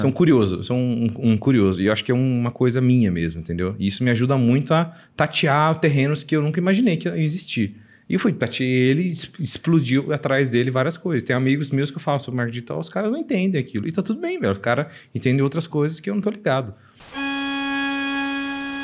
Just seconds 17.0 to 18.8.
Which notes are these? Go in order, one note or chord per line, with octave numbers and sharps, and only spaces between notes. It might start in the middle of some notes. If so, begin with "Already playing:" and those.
C#4 G#5